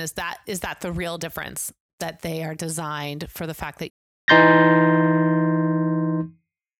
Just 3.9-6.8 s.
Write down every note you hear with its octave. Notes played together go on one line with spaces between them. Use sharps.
E3 D#4 C6 G6 A6 A#6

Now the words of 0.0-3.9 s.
Is that is that the real difference that they are designed for the fact that